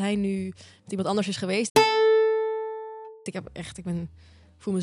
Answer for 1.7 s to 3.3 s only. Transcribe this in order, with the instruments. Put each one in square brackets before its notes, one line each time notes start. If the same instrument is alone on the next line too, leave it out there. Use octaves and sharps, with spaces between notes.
[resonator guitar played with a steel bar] A4